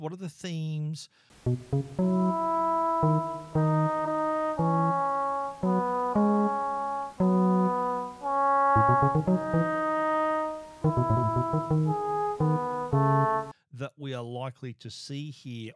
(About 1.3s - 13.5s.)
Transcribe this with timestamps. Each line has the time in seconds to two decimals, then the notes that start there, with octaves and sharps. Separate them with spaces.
1.46 B2
1.73 C#3
1.99 F#3 E4
3.03 D#3
3.55 D#3 D#4
4.07 D#4
4.59 E3 C#4
5.63 F#3 B3
6.15 G#3 C#4
7.20 F#3 B3
8.23 C#4
8.76 A2
8.89 B2
9.02 C#3
9.15 D#3
9.28 F#3 D#4
9.54 E3
10.84 D#3 E4
10.97 B2
11.10 A2
11.17 B2
11.23 A2
11.36 B2
11.53 D#3
11.71 D#3
11.88 G#4
12.40 D#3 B3
12.93 C#3 A3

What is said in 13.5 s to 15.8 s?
that we are likely to see here?